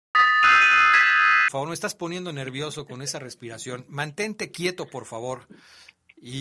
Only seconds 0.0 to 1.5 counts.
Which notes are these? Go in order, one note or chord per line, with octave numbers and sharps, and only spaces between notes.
D#6 A6 B6
E6 F#6 G6 C7 D#7 F7
D#7
G#6 B6 D#7 E7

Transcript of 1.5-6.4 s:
favor. Me estás poniendo nervioso con esa respiración. Mantente quieto, por favor. Y,